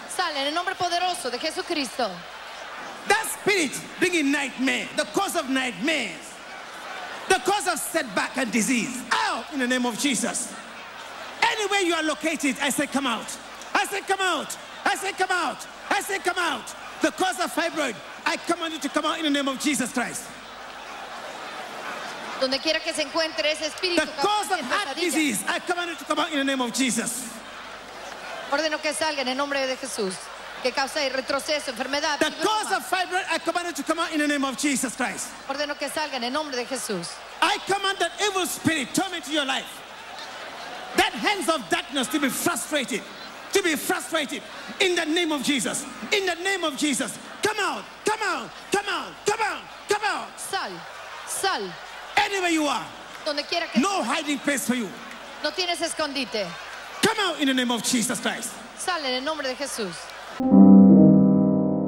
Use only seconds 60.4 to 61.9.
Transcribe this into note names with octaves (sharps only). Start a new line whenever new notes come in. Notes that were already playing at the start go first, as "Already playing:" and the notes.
Already playing: C4
G2
D#3